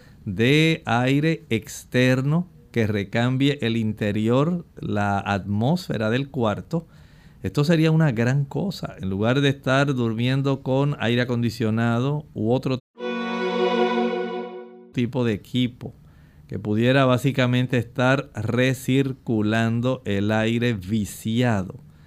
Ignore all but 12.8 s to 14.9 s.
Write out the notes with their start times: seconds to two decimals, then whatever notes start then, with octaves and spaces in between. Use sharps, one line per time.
13.00 F#3 A#3 F#4 A#4 B4 F#5